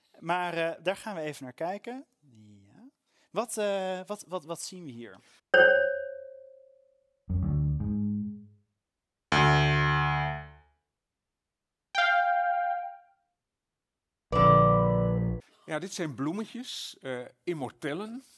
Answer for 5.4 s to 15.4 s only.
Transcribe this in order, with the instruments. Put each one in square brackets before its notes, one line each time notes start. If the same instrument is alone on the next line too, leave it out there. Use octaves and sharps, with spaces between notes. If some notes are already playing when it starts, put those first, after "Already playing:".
[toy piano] C5 C#5
[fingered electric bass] F#2
D2
G#2
[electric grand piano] D2
[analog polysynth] F5 G5
[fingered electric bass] A#1 [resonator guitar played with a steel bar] D3 D5 [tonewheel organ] B4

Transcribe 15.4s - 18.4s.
Ja, dit zijn bloemetjes, eh immortellen